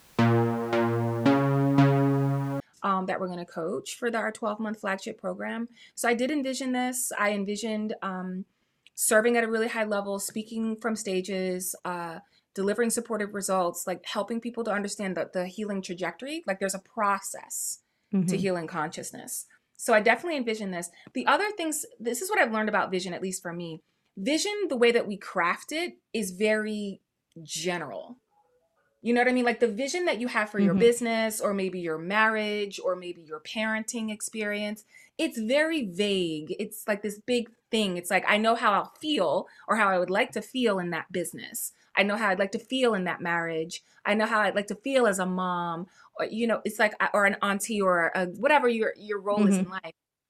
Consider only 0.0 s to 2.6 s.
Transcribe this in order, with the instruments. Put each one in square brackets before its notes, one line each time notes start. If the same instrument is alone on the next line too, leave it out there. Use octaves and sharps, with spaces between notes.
[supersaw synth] A#2
A#2
C#3
C#3